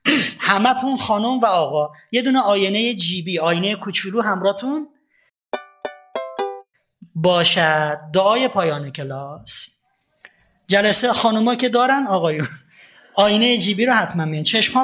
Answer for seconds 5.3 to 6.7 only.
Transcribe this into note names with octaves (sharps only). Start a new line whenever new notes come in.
D5 F#5
D5 F#5
C5 E5
G4 B4